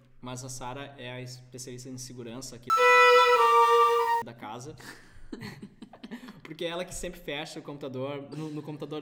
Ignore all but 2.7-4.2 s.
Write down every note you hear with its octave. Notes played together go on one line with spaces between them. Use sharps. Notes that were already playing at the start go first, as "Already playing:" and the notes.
Already playing: E6
B4
A#4 D6
B5
A#5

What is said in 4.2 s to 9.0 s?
da casa. Porque é ela que sempre fecha o computador. No, no computador